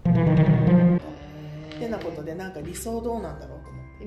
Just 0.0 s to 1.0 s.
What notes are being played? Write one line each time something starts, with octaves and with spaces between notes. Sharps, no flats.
B2 F3
E3
D#3
D#3
B2 F#3
F3